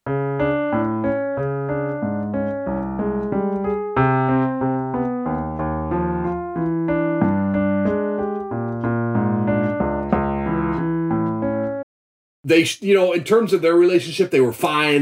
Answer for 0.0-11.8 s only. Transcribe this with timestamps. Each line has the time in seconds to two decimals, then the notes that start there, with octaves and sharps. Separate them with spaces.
0.06 C#3
0.39 D4
0.72 A2
1.04 C#4
1.37 C#3
1.69 D4
2.02 G#2
2.34 C#4
2.67 C2
2.99 G#3
3.32 G3
3.64 G#4
3.97 C3
4.28 C4
4.61 C3
4.94 B3
5.26 D#2
5.59 D#2
5.91 F3
6.24 F4
6.56 E3
6.88 D4
7.22 G2
7.54 D4
7.85 G#3
8.18 G4
8.51 A#2
8.84 A#2
9.15 G#2
9.47 D4
9.80 C#2
10.13 C#2
10.46 E3
10.78 E3
11.10 A2
11.42 C#4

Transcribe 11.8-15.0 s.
they, you know, in terms of their relationship, they were fine.